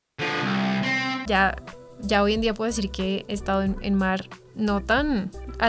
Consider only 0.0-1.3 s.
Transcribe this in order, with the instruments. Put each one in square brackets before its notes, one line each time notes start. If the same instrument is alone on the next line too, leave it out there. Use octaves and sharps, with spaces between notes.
[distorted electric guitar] D3 F3
C2
C4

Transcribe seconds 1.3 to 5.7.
Ya, ya hoy en día puedo decir que he estado en, en mar no tan a